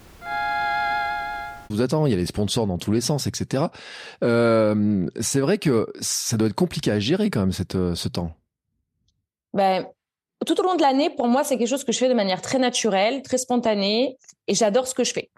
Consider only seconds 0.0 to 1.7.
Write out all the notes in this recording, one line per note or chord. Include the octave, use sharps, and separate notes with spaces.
F5 G#5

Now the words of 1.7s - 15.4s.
vous attend, il y a les sponsors dans tous les sens, etc. c'est vrai que ça doit être compliqué à gérer quand même cette, ce temps. Ben, tout au long de l'année, pour moi, c'est quelque chose que je fais de manière très naturelle, très spontanée, et j'adore ce que je fais.